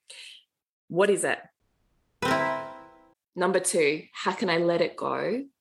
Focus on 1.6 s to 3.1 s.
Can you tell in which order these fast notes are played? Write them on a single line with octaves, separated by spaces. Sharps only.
B4 C4 A#4 E4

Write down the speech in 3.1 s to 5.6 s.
Number two, how can I let it go?